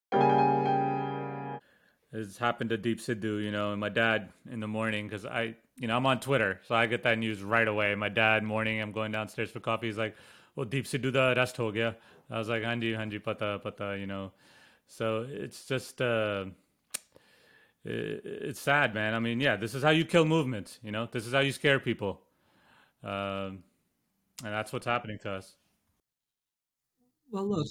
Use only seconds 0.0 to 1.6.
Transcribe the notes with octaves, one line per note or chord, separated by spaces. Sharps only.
C#3 G3 A#3 G5
G#5
G5
G#5
G5